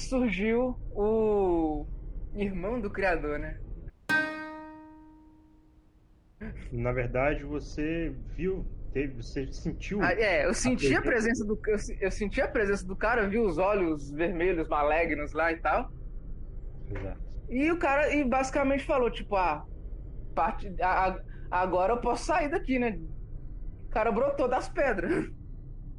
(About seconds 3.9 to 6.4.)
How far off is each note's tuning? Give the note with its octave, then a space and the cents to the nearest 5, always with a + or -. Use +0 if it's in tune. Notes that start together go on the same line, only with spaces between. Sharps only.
D#4 +0